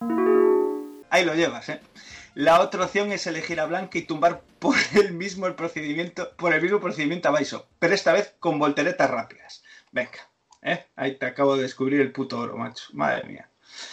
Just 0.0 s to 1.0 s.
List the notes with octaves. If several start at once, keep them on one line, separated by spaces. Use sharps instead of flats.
A#3
E4
F#4
G#4
D4